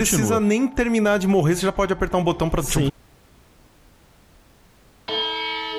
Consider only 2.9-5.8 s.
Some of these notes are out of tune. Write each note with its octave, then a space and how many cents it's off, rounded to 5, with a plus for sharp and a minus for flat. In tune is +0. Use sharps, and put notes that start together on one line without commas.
E4 -45 A4 +0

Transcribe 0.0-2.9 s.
precisa nem terminar de morrer, você já pode apertar um botão pra, Sim.